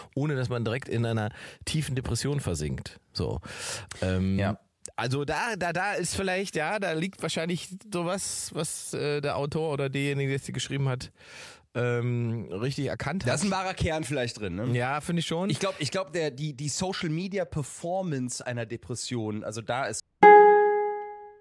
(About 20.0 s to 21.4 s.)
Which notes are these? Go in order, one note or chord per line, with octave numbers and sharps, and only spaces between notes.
G#4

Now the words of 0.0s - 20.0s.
ohne dass man direkt in einer tiefen Depression versinkt. So. Ähm, Ja. Also da, da, da ist vielleicht, ja, da liegt wahrscheinlich sowas, was äh, der Autor oder derjenige, der es geschrieben hat, ähm, richtig erkannt Da hat. ist ein wahrer Kern vielleicht drin. Ne? ja, finde ich schon. Ich glaube, ich glaube, der die die Social Media Performance einer Depression, also da ist